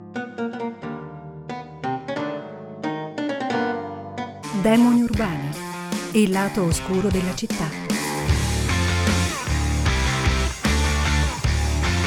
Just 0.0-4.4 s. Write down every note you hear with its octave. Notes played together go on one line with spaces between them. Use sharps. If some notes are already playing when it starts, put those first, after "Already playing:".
Already playing: G#2 F3
B3
A#3
B3
A#3
D#2 D3 G3 A#3
B3
C3 C4
C#4
G#2 D3 D#3 F#3 A3 D4
D#3 D#4
D4
C#4
C4
G2 D3 F3 A#3 B3
B3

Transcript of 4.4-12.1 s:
Demoni urbani il lato oscuro della città.